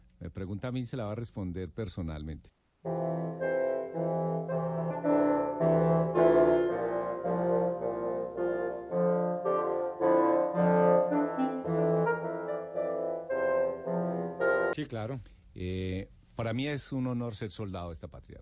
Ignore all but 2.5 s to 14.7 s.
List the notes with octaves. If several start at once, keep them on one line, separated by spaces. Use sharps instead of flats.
F2 C3 E3
F2 C3 E3 C5
F2 C3 E3
D2 C3 E3 C5
E4
D4
D2 C3 E3 D4
D2 C3 E3
D2 C3 E3 F4
C2 A#2 F3
C2 A#2 F3
C2 A#2 F3
C2 A#2 F3 F4
F2 D3 F3
F2 D3 F3 G4
F2 D3 F3 E4
F2 D3 F3
F2 E3 D4
C4
F2 E3
D4
C4
A#4
F2 E3
D5
F2 E3 D5
E2 C3 F3 C5
E2 C3 F3
E2 C3 F3 A#4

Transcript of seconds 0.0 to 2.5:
Me pregunta a mí, se la va a responder personalmente.